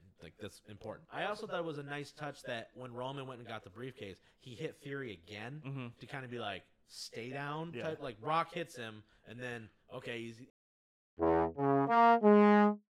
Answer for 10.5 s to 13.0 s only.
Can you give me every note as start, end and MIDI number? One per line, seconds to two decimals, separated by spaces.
11.19 11.44 40
11.57 11.83 49
11.88 12.13 58
12.23 12.68 56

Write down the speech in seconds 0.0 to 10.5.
Like that's important. I also thought it was a nice touch that when Roman went and got the briefcase, he hit Theory again to kind of be like, stay down. Mm-hmm. Yeah. Type. Like Rock hits him, and then okay, he's.